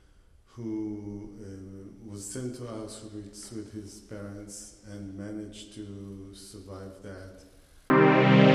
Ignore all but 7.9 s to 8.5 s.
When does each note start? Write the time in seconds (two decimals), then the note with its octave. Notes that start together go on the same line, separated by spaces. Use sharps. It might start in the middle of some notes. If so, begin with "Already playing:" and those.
Already playing: C3 D#3 G3 C4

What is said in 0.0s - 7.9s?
who uh, was sent to Auschwitz with his parents and managed to survive that.